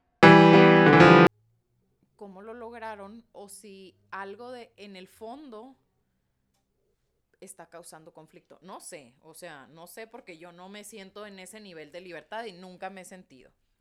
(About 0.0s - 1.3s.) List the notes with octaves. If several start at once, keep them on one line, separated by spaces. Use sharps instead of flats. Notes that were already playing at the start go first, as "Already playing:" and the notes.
E3 G3
G3 B3
D3
E3
F3
G3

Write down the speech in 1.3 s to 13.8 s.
cómo lo lograron, o si algo de en el fondo está causando conflicto. No sé, o sea, no sé porque yo no me siento en ese nivel de libertad y nunca me he sentido.